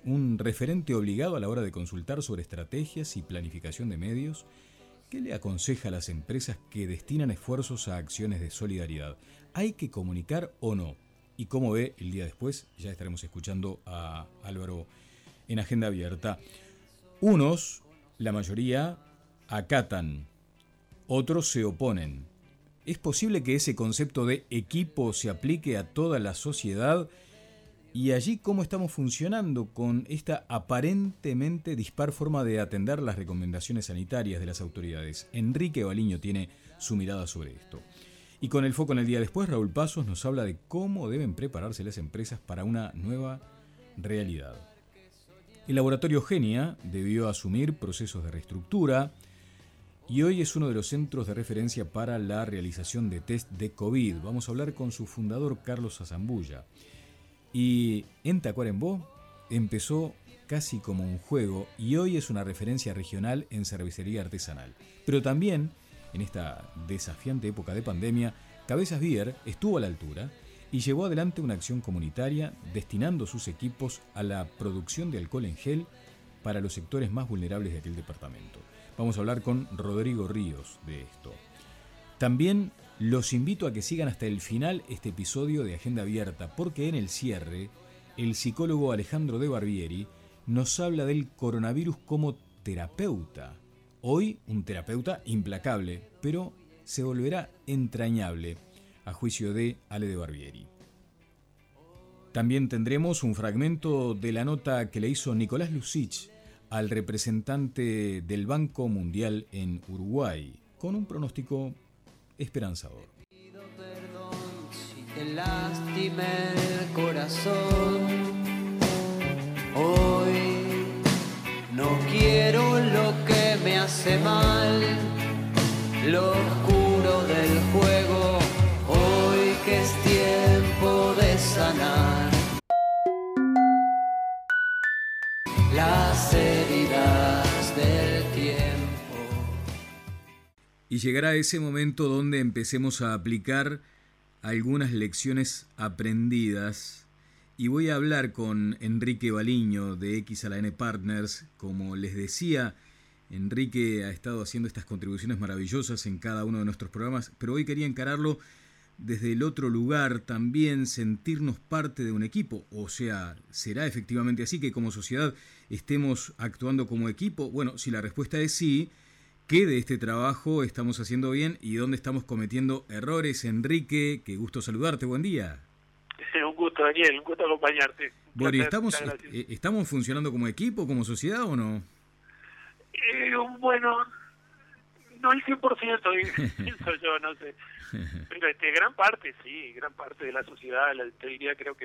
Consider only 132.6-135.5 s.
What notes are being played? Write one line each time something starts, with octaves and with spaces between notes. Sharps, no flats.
F5
F#4
C4
F#5
F#6
A6
A6